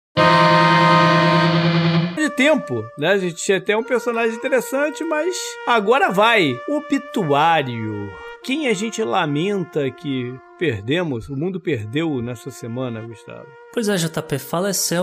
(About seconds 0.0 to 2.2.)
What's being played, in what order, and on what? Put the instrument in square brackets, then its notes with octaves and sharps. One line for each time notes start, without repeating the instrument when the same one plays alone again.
[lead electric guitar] E3 F3 [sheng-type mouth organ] D#4 C5 D#5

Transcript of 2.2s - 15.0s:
de tempo, né? A gente tinha até um personagem interessante, mas agora vai. Obituário. Quem a gente lamenta que perdemos, o mundo perdeu nessa semana, Gustavo? Pois é, JP, faleceu